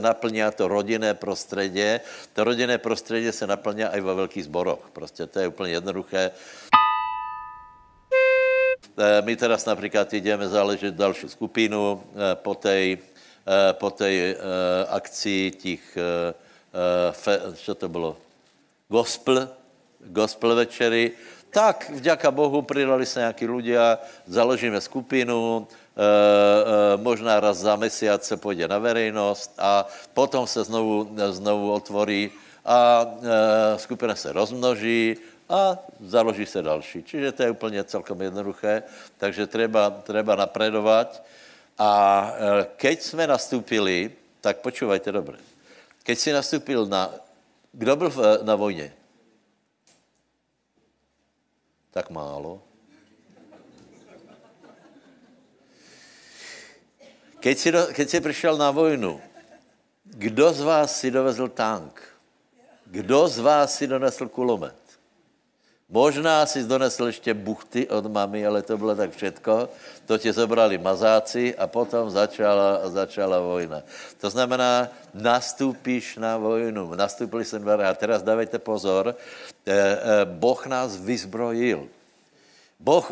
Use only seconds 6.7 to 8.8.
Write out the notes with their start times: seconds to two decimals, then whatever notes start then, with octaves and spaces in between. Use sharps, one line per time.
6.73 A5 B5 D#6
8.12 C5